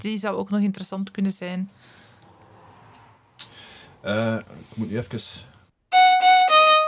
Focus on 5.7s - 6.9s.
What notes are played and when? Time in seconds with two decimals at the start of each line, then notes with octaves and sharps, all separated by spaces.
5.93 F#5
6.22 F#5
6.50 D#5